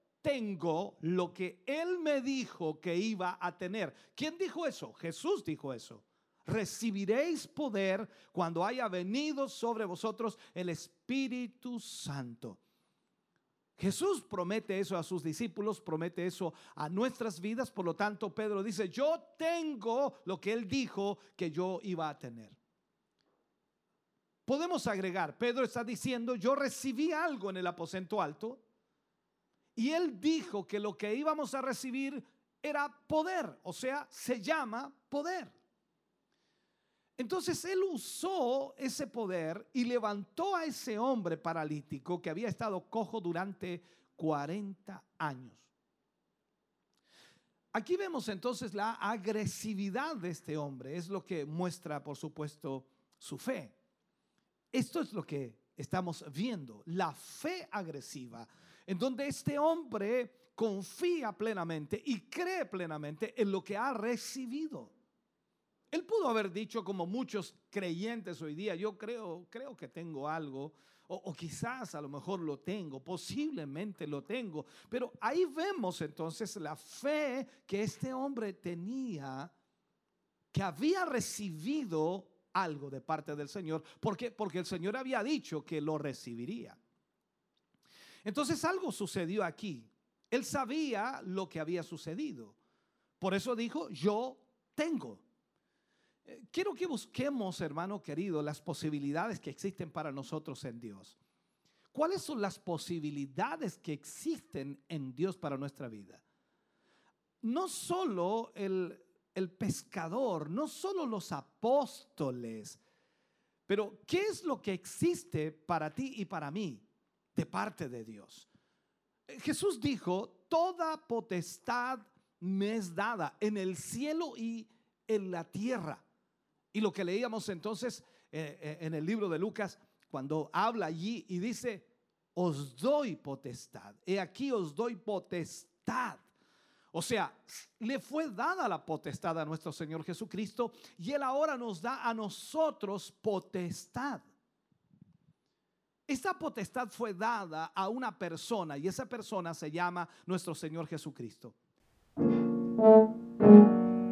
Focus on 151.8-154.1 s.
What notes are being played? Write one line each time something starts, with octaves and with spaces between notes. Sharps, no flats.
D3 F3 A#3 C#4
A3
F#3 G#3 A#3 D4